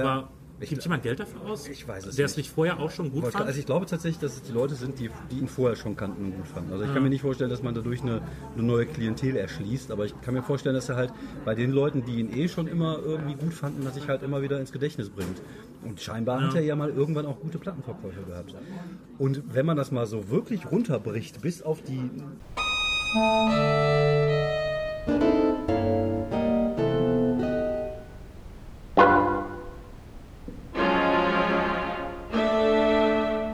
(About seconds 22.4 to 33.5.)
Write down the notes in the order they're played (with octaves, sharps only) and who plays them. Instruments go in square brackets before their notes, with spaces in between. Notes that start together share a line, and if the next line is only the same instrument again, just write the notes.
[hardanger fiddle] D#6
[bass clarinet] A3
[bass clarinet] D3 [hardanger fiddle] D5 E5
[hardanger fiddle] D#5
[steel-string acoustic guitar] A#3 D4 G#4 B4
C4 D#4 E4 A4
G2 A#3 E4 A4 C#5 F5
G3 A#3 D#5 F#5
C3 E3 F3 B3 A4 E5
F#4 G4 D#5
[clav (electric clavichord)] G2 F4 B4
[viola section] F3 F#3 G#3 C#4 F4
A3 D4 A4 E5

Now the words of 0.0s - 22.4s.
aber Ich- gibt jemand Geld dafür aus? Ich weiß es Der es nicht. nicht vorher auch schon gut fand? Also ich glaube tatsächlich, dass es die Leute sind, die, die ihn vorher schon kannten und gut fanden. Also ich kann mir nicht vorstellen, dass man dadurch eine, eine neue Klientel erschließt, aber ich kann mir vorstellen, dass er halt bei den Leuten, die ihn eh schon immer irgendwie gut fanden, dass sich halt immer wieder ins Gedächtnis bringt. Und scheinbar hat er ja mal irgendwann auch gute Plattenverkäufe gehabt. Und wenn man das mal so wirklich runterbricht, bis auf die